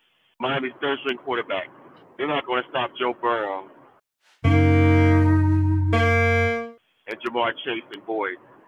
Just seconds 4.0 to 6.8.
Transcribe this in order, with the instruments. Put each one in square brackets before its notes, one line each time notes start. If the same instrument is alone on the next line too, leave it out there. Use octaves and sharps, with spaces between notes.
[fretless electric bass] F#2 C#3 C#4 [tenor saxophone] A#3 [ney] D#4
[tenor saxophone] A#3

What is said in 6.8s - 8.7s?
and Ja'Marr Chase and Boyd.